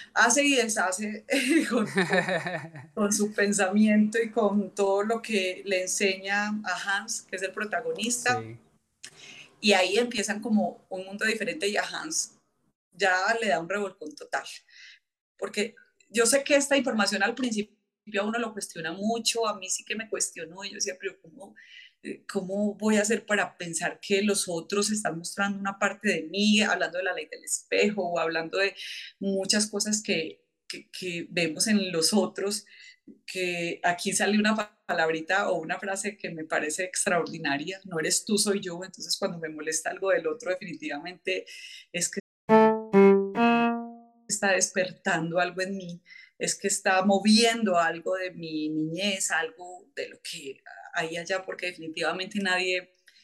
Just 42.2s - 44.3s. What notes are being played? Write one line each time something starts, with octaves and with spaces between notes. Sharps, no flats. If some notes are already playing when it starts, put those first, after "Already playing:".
A3
G3
A#3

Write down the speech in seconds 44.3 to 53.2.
está despertando algo en mí, es que está moviendo algo de mi niñez, algo de lo que hay allá, porque definitivamente nadie